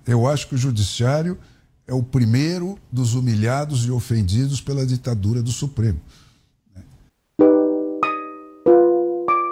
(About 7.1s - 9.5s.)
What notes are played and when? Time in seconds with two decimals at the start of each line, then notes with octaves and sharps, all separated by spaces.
7.39 D#4 G4 B4
8.03 D#6
8.66 F4 B4
9.28 D6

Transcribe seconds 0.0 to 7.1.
Eu acho que o Judiciário é o primeiro dos humilhados e ofendidos pela ditadura do Supremo. Né?